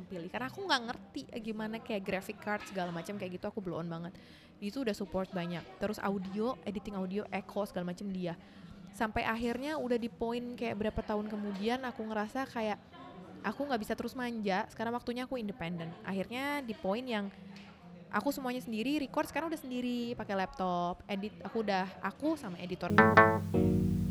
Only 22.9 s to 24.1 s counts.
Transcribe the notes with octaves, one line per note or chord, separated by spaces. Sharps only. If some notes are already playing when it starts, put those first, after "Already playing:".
Already playing: G2 E3 G#3
A2 A3
A2 A3
G#1 F#2 D#3 F#3 A#3